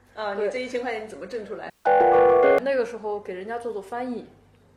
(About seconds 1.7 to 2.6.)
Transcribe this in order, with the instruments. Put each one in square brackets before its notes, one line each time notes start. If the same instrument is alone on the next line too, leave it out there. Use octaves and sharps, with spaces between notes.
[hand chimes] B4 D5 F5 G5 G#5 F#6
F4 A#4 F#5 G5
A#4 B4 C#6 D6
E5 F#5 G5 C#6 D6
C#4 G#4 C#5 D#5 F#6 C7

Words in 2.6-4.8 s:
那个时候给人家做做翻译，